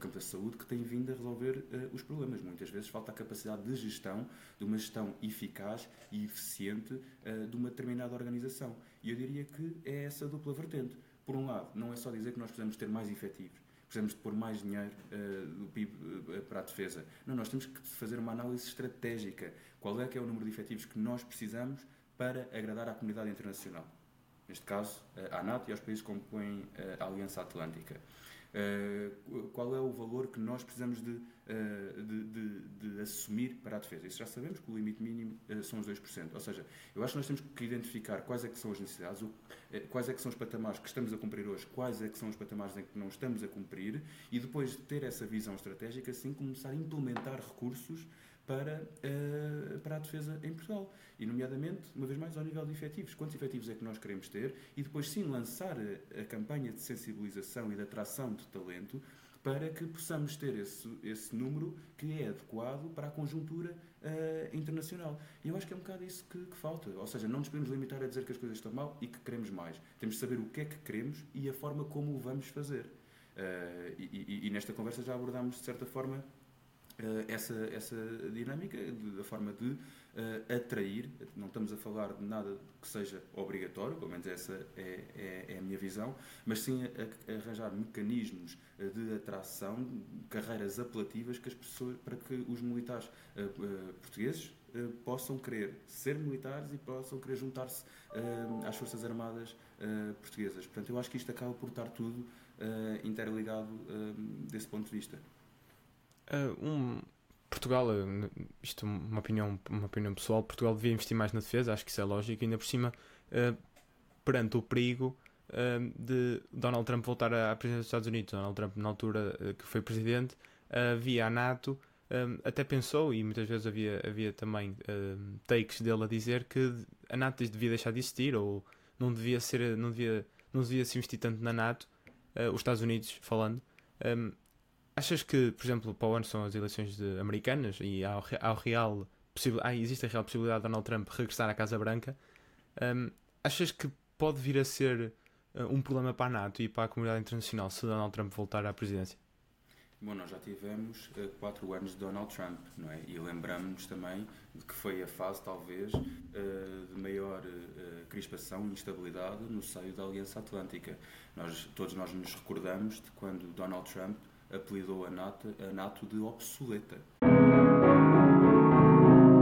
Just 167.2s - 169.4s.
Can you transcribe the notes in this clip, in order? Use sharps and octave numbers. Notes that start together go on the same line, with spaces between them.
E2 C3 E3 G#3
E3 G#3 C#4 G#4
D#3 G#3 C#4 F#4 C#5
C#3 F#3 C#4 E4 G#4
D#3 A3 C#4
C3 D#3 F#3 A3
C3 F#3 C4 D#4